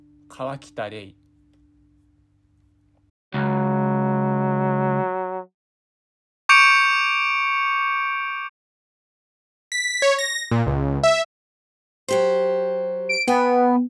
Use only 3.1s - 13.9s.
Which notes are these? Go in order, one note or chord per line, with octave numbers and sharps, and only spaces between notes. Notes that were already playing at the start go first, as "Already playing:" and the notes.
C#2 F#3
C#6 D6 G6 C#7 D7 F7
B6
C#5
A#6
A#2
C#2
E5
F#3 G4 C5
D7
B3 G5 G#5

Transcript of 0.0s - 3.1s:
川北玲。